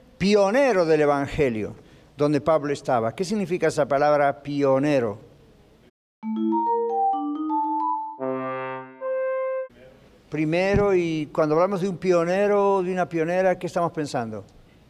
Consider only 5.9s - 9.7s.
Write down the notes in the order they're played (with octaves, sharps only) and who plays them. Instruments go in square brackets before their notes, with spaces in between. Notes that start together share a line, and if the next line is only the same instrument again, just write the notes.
[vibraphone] A3
E4
A#5
A#4
G5
D4
D#4
A5
A5
B5
[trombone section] C3
C5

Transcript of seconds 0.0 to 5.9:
pionero del Evangelio, donde Pablo estaba. ¿Qué significa esa palabra pionero?